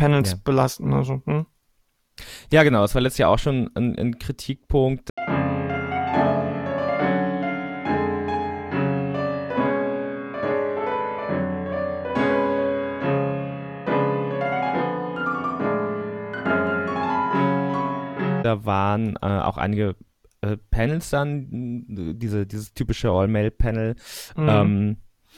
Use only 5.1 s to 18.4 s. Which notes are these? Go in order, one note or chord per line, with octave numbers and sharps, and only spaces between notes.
F5
F2 C#3 F3 G#3 D5
F5
F#5
A5
F#2 C#3 F3 A3 D4 G#5
C#5
D5
F5
D3 F#3 C#4 F#5
F5
F2 D3 G#3 G#5
G#5
C#3 F#3 C#4
D5
B4
B2 G#3 C#4 C#5
D5
G#2 G#3 D4 C#5
A4
B4
D5
F2 D3 F#3 C#5
C#5
D5
B4
B2 G#3 C#4 C#5
B4
C#5
C#5
C#3 F3 G#3 C#5
C#3 F3 G#3 D4 B4
C#5
F5
F#5
G#5
D3 F3 B3
F6
D6
C#6
D6
A2 F3 G#3 D4
F#6
F#2 F3 G#3 C#4 F6
F6
C#6
G#5
A5
B5
C#3 F#3 C#4 B5
B5
C#6
C#3 F#3 C#4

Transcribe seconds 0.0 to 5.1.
Panels ja. belasten. Also, hm? Ja, genau. Das war letztes Jahr auch schon ein, ein Kritikpunkt.